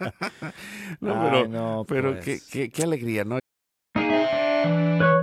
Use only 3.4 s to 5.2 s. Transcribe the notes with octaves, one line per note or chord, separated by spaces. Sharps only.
A#3 D#4 G#4
C5 E5
D4
E3
B4 C#5 C#6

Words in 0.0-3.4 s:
no, Ay, pero, no, pero pues. qué, qué- qué alegría, ¿no?